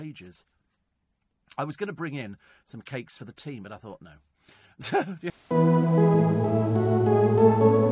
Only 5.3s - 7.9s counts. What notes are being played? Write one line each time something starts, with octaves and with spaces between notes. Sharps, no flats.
E3 B3 B4
E3
G#3 G#4
A2
A2 E4
A2 F#4
A2 G#3 G#4
A2 A3 A4
C#4 C#5
B3